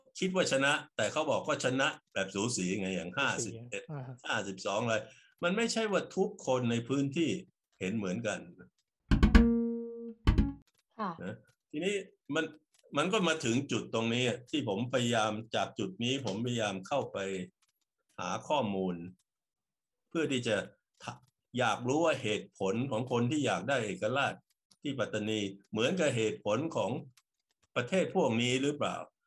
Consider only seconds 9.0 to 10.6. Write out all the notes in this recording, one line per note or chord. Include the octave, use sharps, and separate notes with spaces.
C#4
B3
A#3
D#4
C#4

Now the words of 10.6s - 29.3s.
นะทีนี้มันมันก็มาถึงจุดตรงนี้ที่ผมพยายามจากจุดนี้ผมพยายามเข้าไปหาข้อมูลเพื่อที่จะอยากรู้ว่าเหตุผลของคนที่อยากได้เอกราชที่ปัตตานีเหมือนกับเหตุผลของประเทศพวกนี้หรือเปล่า